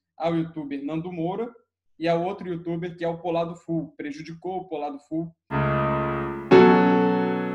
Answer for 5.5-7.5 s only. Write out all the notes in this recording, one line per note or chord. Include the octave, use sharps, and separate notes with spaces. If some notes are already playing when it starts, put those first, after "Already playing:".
Already playing: C#2 C#3 A3
B2 F#3 C#4 F#4 A4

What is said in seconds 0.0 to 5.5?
ao youtuber Nando Moura e ao outro youtuber que é o Polado Full, prejudicou o Polado Full